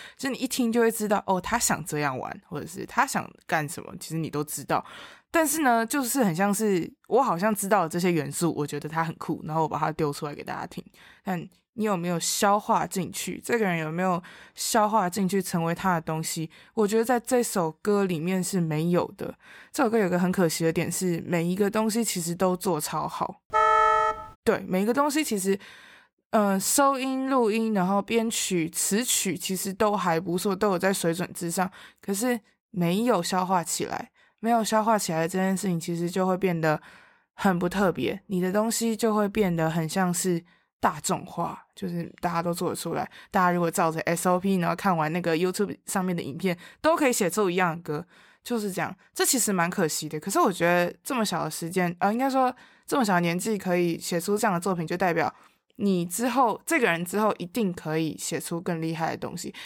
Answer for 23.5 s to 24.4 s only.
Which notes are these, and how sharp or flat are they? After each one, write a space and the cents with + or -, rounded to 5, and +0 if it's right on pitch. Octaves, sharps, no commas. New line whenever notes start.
A4 -10 D#5 +25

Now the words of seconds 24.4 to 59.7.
对，每一个东西其实，呃，收音、录音，然后编曲、词曲，其实都还不错，都有在水准之上。可是没有消化起来，没有消化起来这件事情，其实就会变得很不特别。你的东西就会变得很像是。大众化就是大家都做得出来，大家如果照着 SOP，然后看完那个 YouTube 上面的影片，都可以写出一样的歌，就是这样。这其实蛮可惜的。可是我觉得这么小的时间，呃，应该说这么小的年纪可以写出这样的作品，就代表你之后这个人之后一定可以写出更厉害的东西。